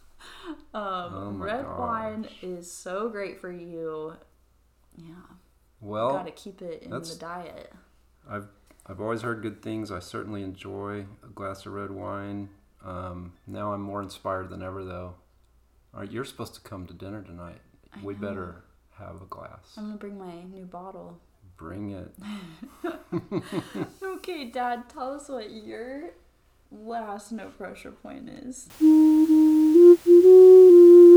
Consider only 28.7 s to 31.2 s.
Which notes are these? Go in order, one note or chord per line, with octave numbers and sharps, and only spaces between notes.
D#4
D#4
F4
F4
F#4
F4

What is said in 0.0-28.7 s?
um, Oh red gosh. wine is so great for you. Yeah. Well, Got to keep it in the diet. I've I've always heard good things. I certainly enjoy a glass of red wine. Um, now I'm more inspired than ever, though. All right, you're supposed to come to dinner tonight. I we know. better have a glass. I'm going to bring my new bottle. Bring it. Okay, Dad, tell us what your last no pressure point is.